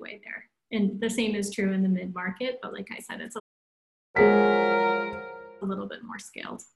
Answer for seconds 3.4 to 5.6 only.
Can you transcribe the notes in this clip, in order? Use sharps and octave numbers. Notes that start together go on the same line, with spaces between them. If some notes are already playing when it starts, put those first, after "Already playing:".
F3 F#3 G#3 G#4 A#4 B6